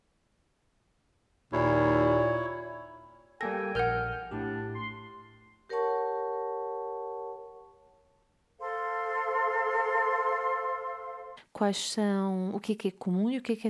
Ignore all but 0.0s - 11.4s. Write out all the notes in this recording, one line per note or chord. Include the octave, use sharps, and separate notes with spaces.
D#2 A#2 E4 C#5
G3 A#3 A4 G5 G#5 A#6
A#1 A#4 F#5 F6 G6
A2 D4 G4
C6
G4 A#4 C#5 F#5 A5 C#6
A4 C5 F5 C6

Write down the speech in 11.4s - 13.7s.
quais são, o que é que é comum e o que é que é